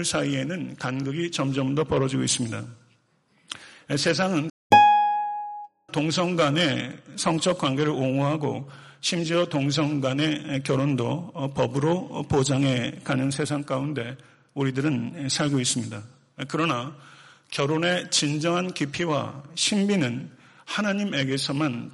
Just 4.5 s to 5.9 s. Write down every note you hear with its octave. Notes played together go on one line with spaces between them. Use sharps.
G#5